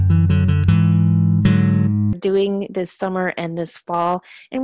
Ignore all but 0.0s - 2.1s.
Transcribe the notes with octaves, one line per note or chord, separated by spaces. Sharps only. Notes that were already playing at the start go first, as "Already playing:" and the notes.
Already playing: F#2 D3
E3
D3 F#3
D3
G#2 E3
G#2 D3 F#3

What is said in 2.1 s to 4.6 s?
doing this summer and this fall. And